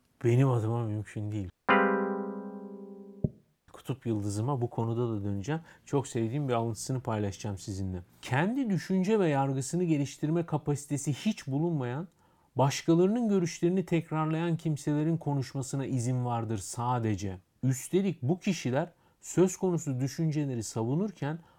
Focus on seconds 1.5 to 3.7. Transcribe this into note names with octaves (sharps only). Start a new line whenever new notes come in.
G3 G#3 C4 G4 B4 F5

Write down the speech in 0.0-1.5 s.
benim adıma mümkün değil.